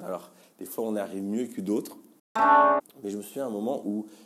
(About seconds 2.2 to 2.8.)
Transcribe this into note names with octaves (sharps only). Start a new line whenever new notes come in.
C#3 A3 D4